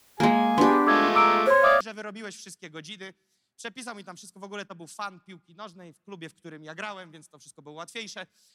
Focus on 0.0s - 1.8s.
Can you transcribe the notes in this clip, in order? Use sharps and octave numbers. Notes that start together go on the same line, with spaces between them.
G#3 A#3 G#4 G#5
B3 D4 G4 B4 C6
G#3 A3 F4 D6 E6 G#6
A#5 D6 E6 D7
C5 C#5 C6
D5 E5 F5 D6 D#6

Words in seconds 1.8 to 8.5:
że wyrobiłeś wszystkie godziny, przepisał mi tam wszystko, w ogóle to był fan piłki nożnej w klubie, w którym ja grałem, więc to wszystko było łatwiejsze.